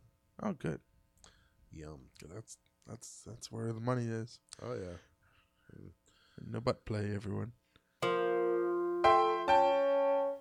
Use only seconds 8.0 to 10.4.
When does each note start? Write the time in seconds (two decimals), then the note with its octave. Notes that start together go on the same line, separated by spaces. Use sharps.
8.03 F3 A#3
9.04 A3 E5 G5 C6
9.48 C#4 G5 A5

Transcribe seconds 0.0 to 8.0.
Oh, good. Yum. That's that's that's where the money is. Oh, yeah. No butt play, everyone.